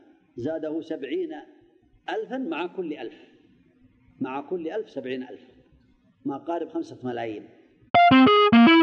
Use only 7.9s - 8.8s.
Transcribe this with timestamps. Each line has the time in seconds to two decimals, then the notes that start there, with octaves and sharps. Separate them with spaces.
7.95 F5
8.12 C4
8.27 G#4
8.53 A#3
8.67 E4